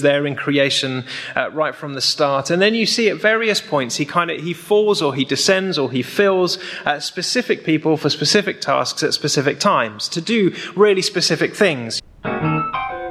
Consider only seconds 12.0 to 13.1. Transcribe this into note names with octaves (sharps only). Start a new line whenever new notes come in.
G#3 A#3 C#4 F#4 G4
D#3 A#3 C#4 D#4 A4
E6
F#5 G5 C6 D#6
F4 B4 C5 F#5